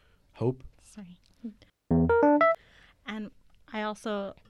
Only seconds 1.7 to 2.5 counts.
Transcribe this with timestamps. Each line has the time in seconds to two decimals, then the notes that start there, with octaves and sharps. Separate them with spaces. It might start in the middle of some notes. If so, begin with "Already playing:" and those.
1.91 E2
2.10 A#4
2.23 D4
2.41 E5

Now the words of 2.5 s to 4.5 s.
And I also,